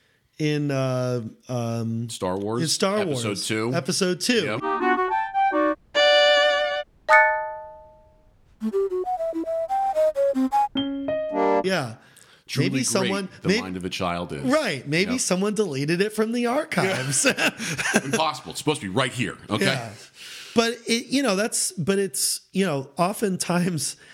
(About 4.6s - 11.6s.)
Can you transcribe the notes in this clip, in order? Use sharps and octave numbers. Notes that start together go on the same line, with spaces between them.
A#3 D#4 G4
B3 D4 F4 F#4
F#4
G5 A5
G5
D#4 F#4 D5
D5 F#5
D#5 A5 D#6 F#6 A6 C#7
A3
G4
F#4
F#5
E5
E4
E5
G5
D#5
C#5
C4
G#5
C#4 G7
D#5
G3 A#3 D4